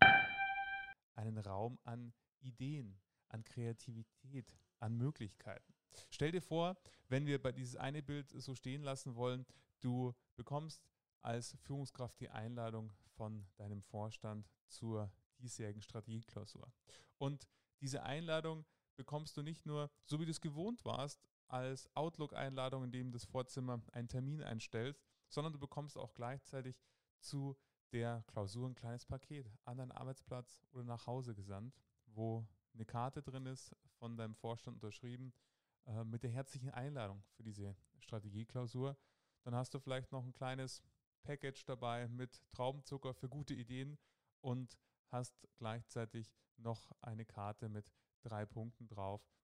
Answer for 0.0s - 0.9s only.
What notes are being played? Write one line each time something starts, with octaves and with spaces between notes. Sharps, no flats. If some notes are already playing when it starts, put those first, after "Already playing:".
G5